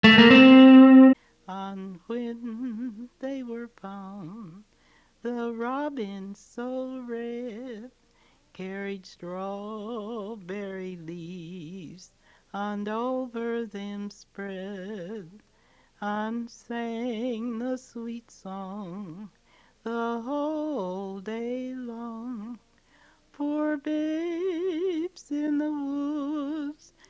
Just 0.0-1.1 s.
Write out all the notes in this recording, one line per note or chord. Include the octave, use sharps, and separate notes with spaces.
A3
A#3
C4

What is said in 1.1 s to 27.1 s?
and when they were found, the robin so red carried strawberry leaves and over them spread and sang the sweet song the whole day long. Poor babes in the woods